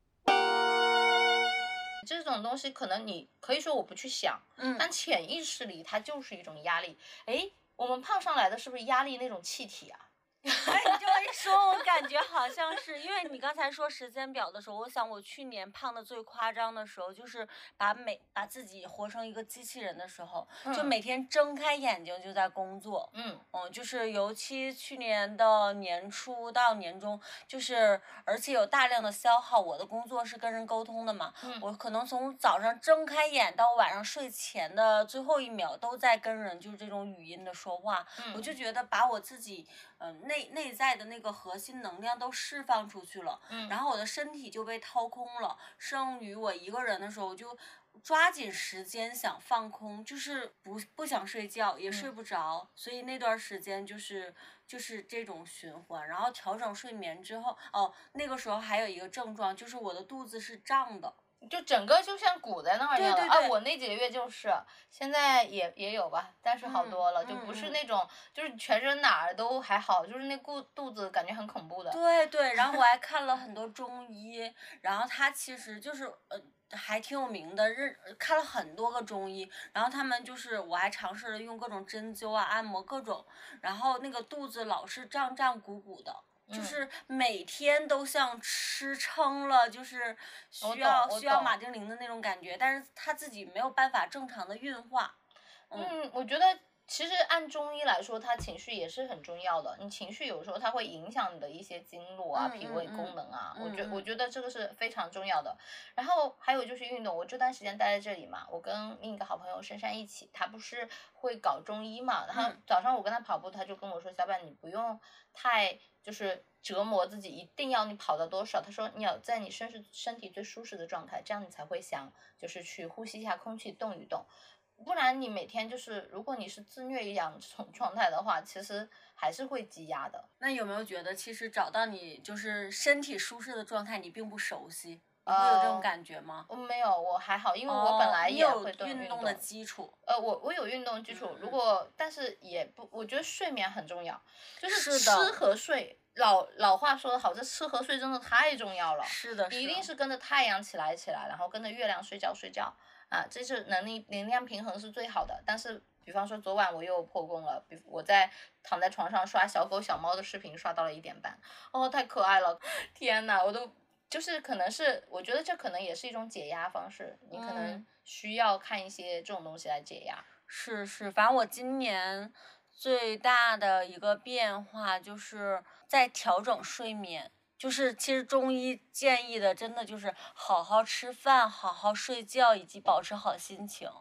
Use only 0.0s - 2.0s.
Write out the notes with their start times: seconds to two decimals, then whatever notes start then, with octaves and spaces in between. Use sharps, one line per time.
0.28 A#3 F4 G4 A#4 F#5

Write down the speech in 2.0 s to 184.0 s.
这种东西可能你可以说我不去想，嗯，但潜意识里它就是一种压力。诶，我们胖上来的是不是压力那种气体啊？哎，你这么一说，我感觉好像是，因为你刚才说时间表的时候，我想我去年胖的最夸张的时候，就是把每把自己活成一个机器人的时候，就嗯每天睁开眼睛就在工作。嗯嗯，就是尤其去年的年初到年中，就是而且有大量的消耗。我的工作是跟人沟通的嘛，嗯我可能从早上睁开眼到晚上睡前的最后一秒都在跟人就是这种语音的说话，我嗯就觉得把我自己嗯、呃内内在的那个核心能量都释放出去了，嗯然后我的身体就被掏空了。剩余我一个人的时候，我就抓紧时间想放空，就是不不想睡觉，也睡不着，所以那段时间就是就是这种循环。然后调整睡眠之后，哦，那个时候还有一个症状，就是我的肚子是胀的。就整个就像鼓在那儿一样的。对对对啊，我那几个月就是，现在也也有吧，但是好多了，就不是那种，就是全身哪儿都还好，就是那肚肚子感觉很恐怖的。对对，然后我还看了很 多中医，然后他其实就是呃还挺有名的，认看了很多个中医，然后他们就是我还尝试了用各种针灸啊、按摩各种，然后那个肚子老是胀胀鼓鼓的。就嗯。是每天都像吃撑了，就是需要需要马丁啉的那种感觉，但是他自己没有办法正常的运化。嗯，我觉得其实按中医来说，它情绪也是很重要的。你情绪有时候它会影响你的一些经络啊、嗯脾胃嗯功能啊。我觉嗯我觉得这个是非常重要的。然后还有就是运动，我这段时间待在这里嘛，我跟另一个好朋友珊珊一起，他不是会搞中医嘛，然后嗯早上我跟他跑步，他就跟我说：“小板，你不用太就是。”折磨自己，一定要你跑到多少？他说你要在你身是身体最舒适的状态，这样你才会想就是去呼吸一下空气，动一动。不然你每天就是，如果你是自虐一样这种 状态的话，其实还是会积压的。那有没有觉得，其实找到你就是身体舒适的状态，你并不熟悉？你会有这种呃感觉吗？我没有，我还好，因为我本来也会动动运动的基础，呃，我我有运动基础嗯，如果但是也不，我觉得睡眠很重要，就是吃和睡。老老话说得好，这吃和睡真的太重要了。是的，你一定是跟着太阳起来起来，然后跟着月亮睡觉睡觉啊，这是能力能量平衡是最好的。但是，比方说昨晚我又破功了，比我在躺在床上刷小狗小猫的视频，刷到了一点半，哦，太可爱了，天呐，我都就是可能是我觉得这可能也是一种解压方式，你可能嗯需要看一些这种东西来解压。是是，反正我今年最大的一个变化就是在调整睡眠。就是其实中医建议的，真的就是好好吃饭、好好睡觉，以及保持好心情。